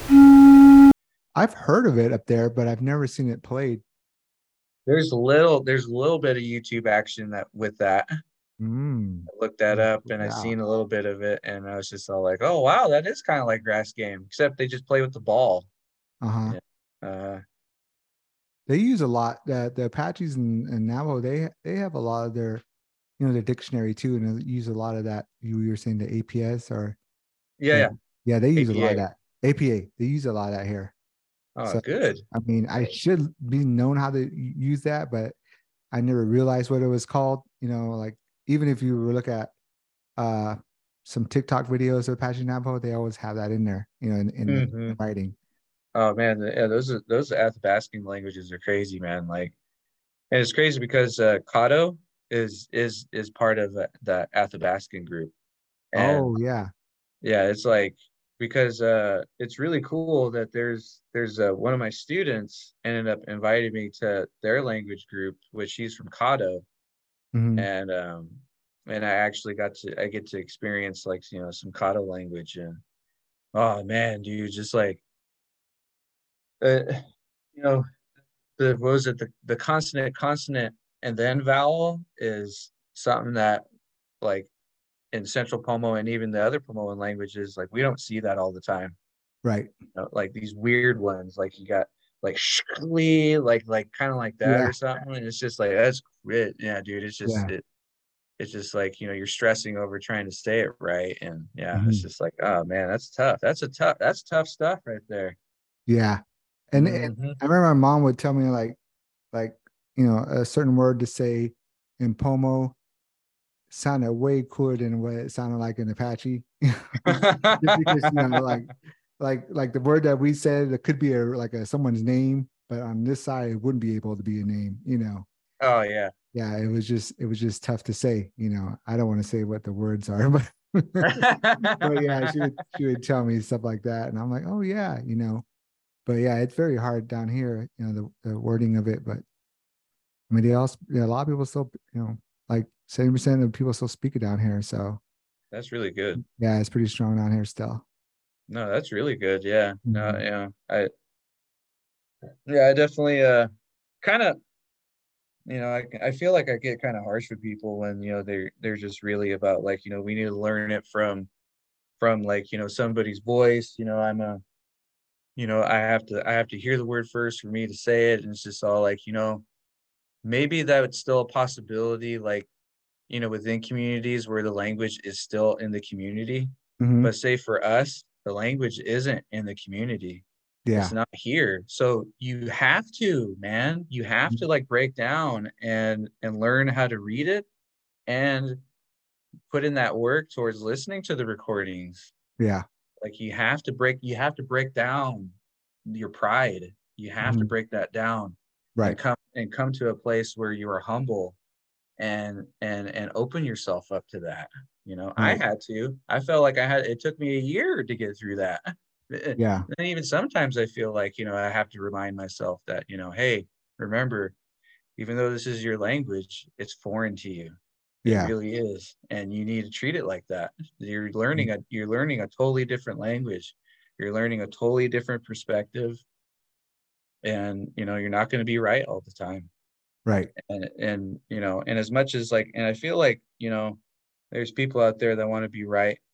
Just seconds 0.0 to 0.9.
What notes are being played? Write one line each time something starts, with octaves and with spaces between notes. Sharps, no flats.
C#4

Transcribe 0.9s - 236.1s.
I've heard of it up there, but I've never seen it played. There's a little there's a little bit of YouTube action that with that. Mm. I looked that up and I Wow. seen a little bit of it and I was just all like, oh wow, that is kind of like grass game, except they just play with the ball. Uh-huh. Yeah. Uh, They use a lot the the Apaches and, and Navajo, they they have a lot of their, you know, their dictionary too, and they use a lot of that. You were saying the APS or yeah, yeah. yeah, they use a lot of APA. that. APA. They use a lot of that here. Oh, So- good. I mean, I should be known how to use that, but I never realized what it was called. You know, like even if you were look at uh some TikTok videos of Apache Navajo, they always have that in there, you know, in, in Mhm. writing. Oh man, yeah, those are those Athabascan languages are crazy, man. Like, and it's crazy because uh, Caddo is is is part of the, the Athabascan group. And oh yeah. yeah, it's like because uh, it's really cool that there's there's uh, one of my students ended up inviting me to their language group, which he's from Caddo, Mhm. and um and I actually got to I get to experience like you know some Caddo language and oh man, dude, just like uh, you know the what was it the the consonant consonant and then vowel is something that like in Central Pomo and even the other Pomoan languages like we don't see that all the time. Right. You know, like these weird ones like you got like shkli, like like kind of like that Yeah. or something and it's just like that's it yeah dude it's just Yeah. it it's just like you know you're stressing over trying to say it right and yeah it's Mhm. just like oh man that's tough that's a tough that's tough stuff right there Yeah. And, and Mhm. I remember my mom would tell me like, like, you know, a certain word to say in Pomo, sounded way cooler than what it sounded like in Apache. because, you know, like like like the word that we said it could be a like a someone's name, but on this side it wouldn't be able to be a name, you know. Oh yeah. Yeah, it was just it was just tough to say, you know. I don't want to say what the words are, but but yeah, she would she would tell me stuff like that, and I'm like, oh yeah, you know. But yeah, it's very hard down here, you know, the, the wording of it. But I mean, they also yeah, a lot of people still, you know, like seventy percent of people still speak it down here. So that's really good. Yeah, it's pretty strong down here still. No, that's really good. Yeah. No, mm-hmm. yeah. I yeah, I definitely uh kind of you know, I, I feel like I get kind of harsh with people when, you know, they're they're just really about like, you know, we need to learn it from from like, you know, somebody's voice. You know, I'm a you know, I have to I have to hear the word first for me to say it. And it's just all like, you know, maybe that's still a possibility, like, you know, within communities where the language is still in the community. Mm-hmm. But say for us, the language isn't in the community. Yeah. It's not here. So you have to man. You have to like break down and and learn how to read it and put in that work towards listening to the recordings. Yeah. Like you have to break you have to break down your pride. You have mm-hmm. to break that down. Right. and come and come to a place where you are humble and and and open yourself up to that you know? Right. i had to. I felt like i had it took me a year to get through that. Yeah. And even sometimes i feel like you know i have to remind myself that you know hey remember even though this is your language it's foreign to you. Yeah. it really is. And you need to treat it like that. You're learning mm-hmm. a you're learning a totally different language. You're learning a totally different perspective. And you know you're not going to be right all the time right. And and you know and as much as like and i feel like you know there's people out there that want to be right